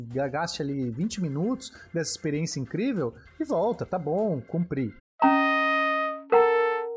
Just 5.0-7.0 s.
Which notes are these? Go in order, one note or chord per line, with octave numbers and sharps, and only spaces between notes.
C#4 D#5 A#5
A4 A#4 F#5 A#5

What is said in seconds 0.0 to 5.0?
gaste ali 20 minutos dessa experiência incrível e volta, tá bom, cumprir.